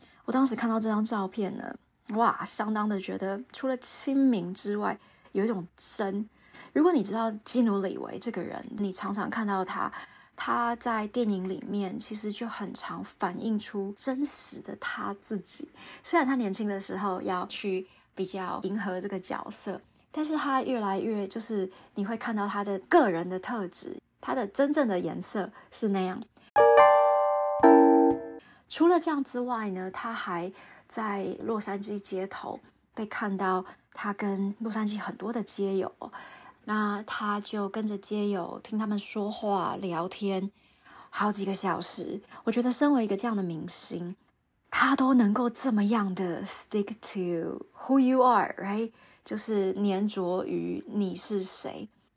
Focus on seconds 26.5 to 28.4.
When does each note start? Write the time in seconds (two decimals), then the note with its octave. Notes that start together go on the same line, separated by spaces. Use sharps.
26.56 A#4 D5 G#5
26.77 D5 G5 A5 C6
27.63 C#4 E4 A#4 G5 A5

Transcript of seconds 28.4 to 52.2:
除了这样之外呢，他还在洛杉矶街头被看到，他跟洛杉矶很多的街友，那他就跟着街友听他们说话聊天好几个小时。我觉得身为一个这样的明星，他都能够这么样的 stick to who you are，right？就是黏着于你是谁。